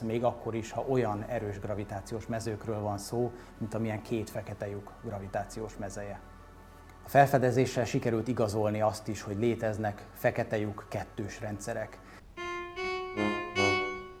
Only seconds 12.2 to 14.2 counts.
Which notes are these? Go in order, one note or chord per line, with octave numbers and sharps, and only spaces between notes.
F4
F#4
G#2 F4
G2 F#4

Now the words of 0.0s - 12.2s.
még akkor is, ha olyan erős gravitációs mezőkről van szó, mint amilyen két fekete lyuk gravitációs mezeje. A felfedezéssel sikerült igazolni azt is, hogy léteznek fekete lyuk kettős rendszerek.